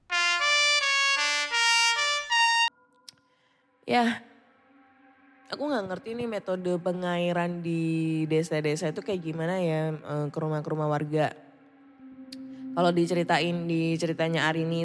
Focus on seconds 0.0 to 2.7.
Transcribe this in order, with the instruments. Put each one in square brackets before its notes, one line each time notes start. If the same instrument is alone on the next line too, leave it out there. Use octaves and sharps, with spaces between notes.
[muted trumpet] F4
D5
C#5
D4
A#4
D5
A#5